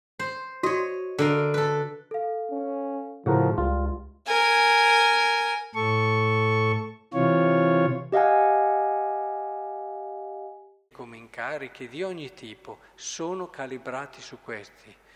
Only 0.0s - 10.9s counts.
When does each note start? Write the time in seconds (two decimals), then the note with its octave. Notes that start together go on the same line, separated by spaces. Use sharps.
0.19 C5
0.63 F#4 C#5 D#5
1.18 D3 A#4 F5
1.54 A4 B4
2.11 A4 F5
2.51 C#4
3.26 A2 C#3 F3 F#4 G#4 A#4
3.58 C#2 G3 F4
4.26 A#4 G#5
5.75 A2 A4 C#6
7.13 C3 E3 F4 C#5
8.12 G4 D#5 F5 F#5 G#5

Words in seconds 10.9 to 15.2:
come incarichi di ogni tipo, sono calibrati su questi.